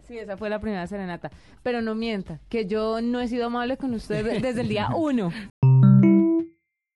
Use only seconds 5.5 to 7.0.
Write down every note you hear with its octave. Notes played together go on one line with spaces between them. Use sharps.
C3
G3
E4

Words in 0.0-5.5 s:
Sí, esa fue la primera serenata. Pero no mienta, que yo no he sido amable con usted de- desde el día uno.